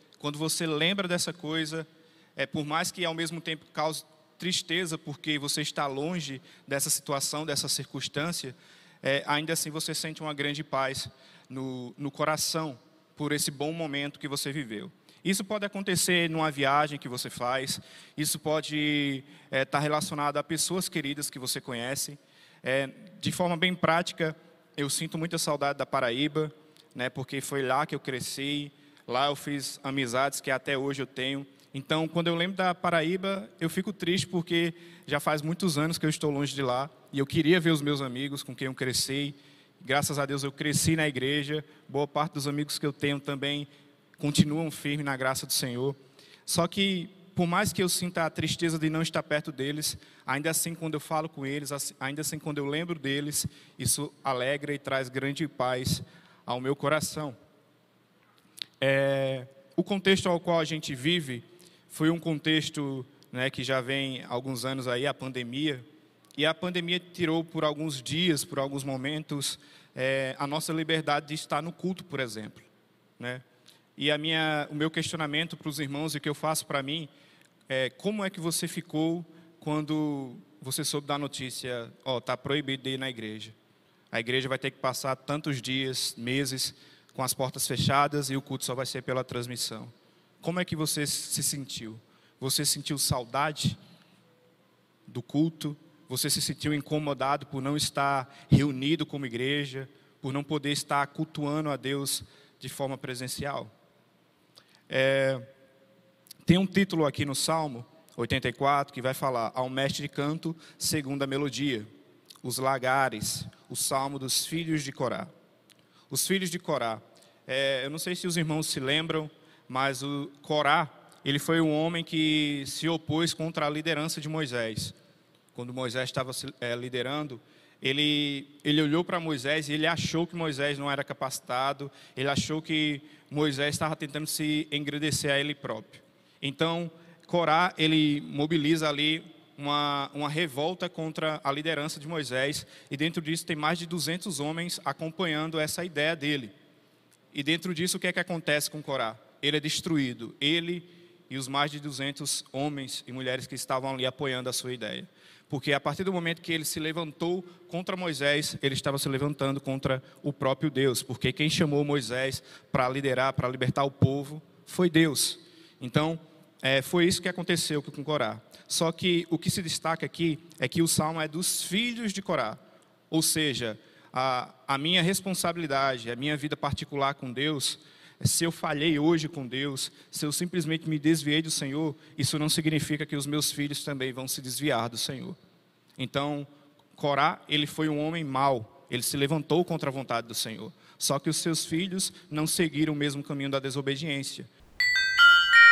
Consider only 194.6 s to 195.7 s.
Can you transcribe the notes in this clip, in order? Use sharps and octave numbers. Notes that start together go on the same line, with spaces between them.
B6
G6
F6 B6 F#7
A#6 D7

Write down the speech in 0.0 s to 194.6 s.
quando você lembra dessa coisa, é por mais que ao mesmo tempo cause tristeza porque você está longe dessa situação, dessa circunstância, é, ainda assim você sente uma grande paz no, no coração por esse bom momento que você viveu. Isso pode acontecer numa viagem que você faz, isso pode estar é, tá relacionado a pessoas queridas que você conhece. É, de forma bem prática, eu sinto muita saudade da Paraíba, né, porque foi lá que eu cresci, lá eu fiz amizades que até hoje eu tenho. Então, quando eu lembro da Paraíba, eu fico triste porque já faz muitos anos que eu estou longe de lá e eu queria ver os meus amigos com quem eu cresci. Graças a Deus eu cresci na igreja. Boa parte dos amigos que eu tenho também continuam firmes na graça do Senhor. Só que, por mais que eu sinta a tristeza de não estar perto deles, ainda assim, quando eu falo com eles, ainda assim, quando eu lembro deles, isso alegra e traz grande paz ao meu coração. É, o contexto ao qual a gente vive foi um contexto né, que já vem alguns anos aí, a pandemia, e a pandemia tirou por alguns dias, por alguns momentos, é, a nossa liberdade de estar no culto, por exemplo. Né? E a minha, o meu questionamento para os irmãos e que eu faço para mim é como é que você ficou quando você soube da notícia, ó, oh, está proibido de ir na igreja. A igreja vai ter que passar tantos dias, meses, com as portas fechadas e o culto só vai ser pela transmissão. Como é que você se sentiu? Você sentiu saudade do culto? Você se sentiu incomodado por não estar reunido como igreja, por não poder estar cultuando a Deus de forma presencial? É, tem um título aqui no Salmo 84 que vai falar ao mestre de canto segundo a melodia, os lagares, o salmo dos filhos de Corá. Os filhos de Corá. É, eu não sei se os irmãos se lembram, mas o Corá, ele foi um homem que se opôs contra a liderança de Moisés. Quando Moisés estava é, liderando, ele, ele olhou para Moisés e ele achou que Moisés não era capacitado, ele achou que Moisés estava tentando se engrandecer a ele próprio. Então, Corá, ele mobiliza ali uma, uma revolta contra a liderança de Moisés, e dentro disso tem mais de 200 homens acompanhando essa ideia dele. E dentro disso, o que é que acontece com Corá? Ele é destruído, ele e os mais de 200 homens e mulheres que estavam ali apoiando a sua ideia. Porque a partir do momento que ele se levantou contra Moisés, ele estava se levantando contra o próprio Deus, porque quem chamou Moisés para liderar, para libertar o povo, foi Deus. Então, é, foi isso que aconteceu com Corá. Só que o que se destaca aqui é que o salmo é dos filhos de Corá. Ou seja, a, a minha responsabilidade, a minha vida particular com Deus, se eu falhei hoje com Deus, se eu simplesmente me desviei do Senhor, isso não significa que os meus filhos também vão se desviar do Senhor. Então, Corá, ele foi um homem mau, ele se levantou contra a vontade do Senhor. Só que os seus filhos não seguiram o mesmo caminho da desobediência.